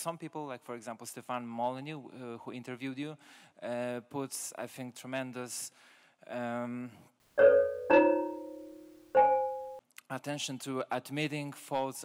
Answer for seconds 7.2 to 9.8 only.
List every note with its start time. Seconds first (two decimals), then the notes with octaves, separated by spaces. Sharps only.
7.38 A4 B4 C#5 D5
7.90 D#4 F4 C5 C#5 A#5
9.15 C5 G#5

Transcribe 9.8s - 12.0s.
attention to admitting faults